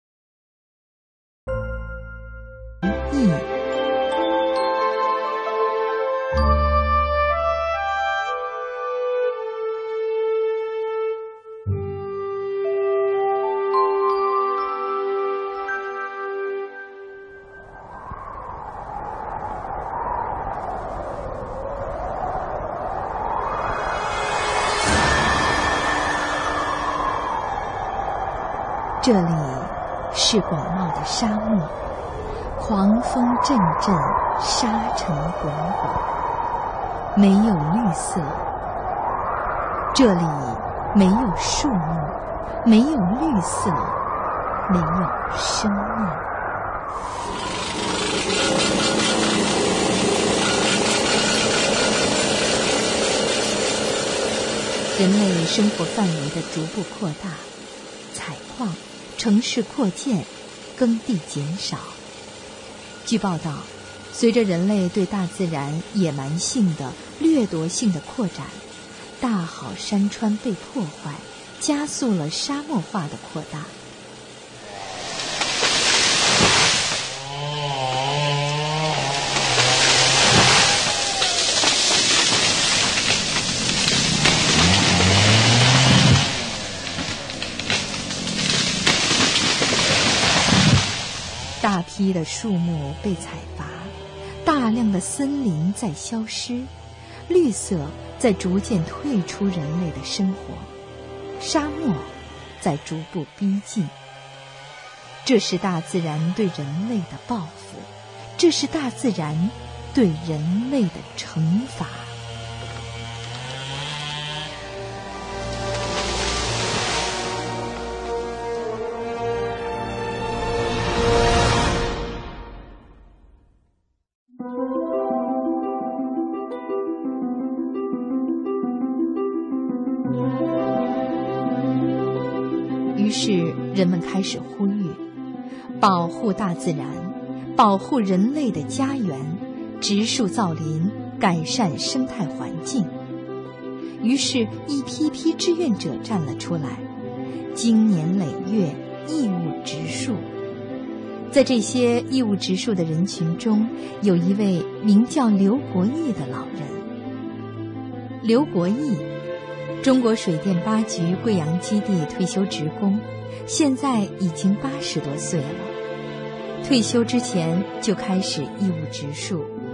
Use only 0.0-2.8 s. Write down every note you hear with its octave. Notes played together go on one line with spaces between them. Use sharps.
A1 C5 F6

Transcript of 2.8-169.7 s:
义。这里是广袤的沙漠，狂风阵阵，沙尘滚滚，没有绿色。这里没有树木，没有绿色，没有生命。人类生活范围的逐步扩大，采矿。城市扩建，耕地减少，据报道，随着人类对大自然野蛮性的掠夺性的扩展，大好山川被破坏，加速了沙漠化的扩大。批的树木被采伐，大量的森林在消失，绿色在逐渐退出人类的生活，沙漠在逐步逼近。这是大自然对人类的报复，这是大自然对人类的惩罚。开始呼吁，保护大自然，保护人类的家园，植树造林，改善生态环境。于是，一批批志愿者站了出来，经年累月，义务植树。在这些义务植树的人群中，有一位名叫刘国义的老人。刘国义，中国水电八局贵阳基地退休职工。现在已经八十多岁了，退休之前就开始义务植树，